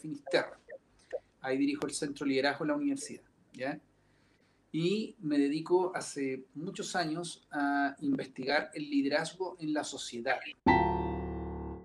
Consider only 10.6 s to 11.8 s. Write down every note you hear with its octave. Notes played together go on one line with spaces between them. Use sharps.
D1 F4 G5 A5 A#5 B6